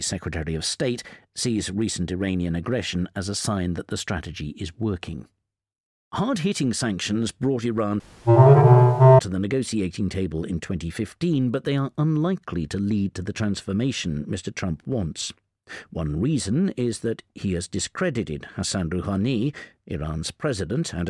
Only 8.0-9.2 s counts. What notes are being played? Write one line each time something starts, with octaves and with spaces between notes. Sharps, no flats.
A#2
C3
C#3
D3
B2
C3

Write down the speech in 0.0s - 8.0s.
Secretary of State, sees recent Iranian aggression as a sign that the strategy is working. Hard hitting sanctions brought Iran